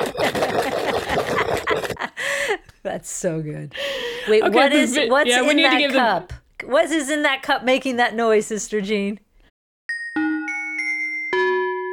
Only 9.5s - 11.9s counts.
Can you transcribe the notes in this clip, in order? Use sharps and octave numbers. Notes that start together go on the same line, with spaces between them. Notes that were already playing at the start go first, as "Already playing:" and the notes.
A#6
D#4
C#7
C7
F#4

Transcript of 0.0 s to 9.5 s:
That's so good. Wait, Okay, what the is vi- what's yeah, we in need to that give the- cup? What is in that cup making that noise, Sister Jean?